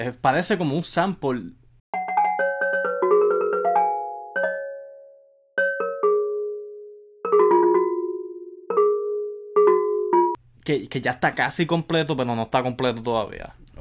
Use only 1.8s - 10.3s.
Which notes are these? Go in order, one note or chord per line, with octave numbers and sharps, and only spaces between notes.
F#5
F#5
G#5
F#5
C#5
C#5
C#5
B4
F#4
G#4
A#4
B4
A#4
B4
F5
G#5
C#5
D#5
C#5
A#4
G#4
A#4
G#4
F#4
F4
F4
F#4
A#4
G#4
G#4
F#4
F4